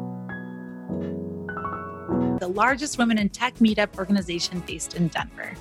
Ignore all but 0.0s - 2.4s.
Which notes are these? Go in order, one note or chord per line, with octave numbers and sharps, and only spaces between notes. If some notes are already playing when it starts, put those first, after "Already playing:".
Already playing: B2 F#3 B3
G#6
F#2 E3 G#3 B3
F#6
E6
C#6
E6
E2 B2 F#3 B3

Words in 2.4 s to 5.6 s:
the largest women in tech meetup organization based in Denver.